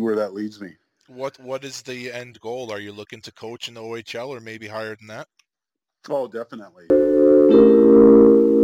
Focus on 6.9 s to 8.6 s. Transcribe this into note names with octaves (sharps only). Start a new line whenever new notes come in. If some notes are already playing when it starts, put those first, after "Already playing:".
Already playing: D4 F#4 A4 C5
A3 C#4 E4 G4 A#4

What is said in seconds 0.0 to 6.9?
where that leads me. What what is the end goal? Are you looking to coach in the OHL or maybe higher than that? Oh, definitely,